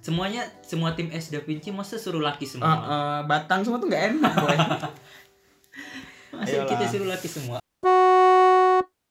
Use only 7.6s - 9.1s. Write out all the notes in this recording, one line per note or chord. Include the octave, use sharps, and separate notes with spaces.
F#4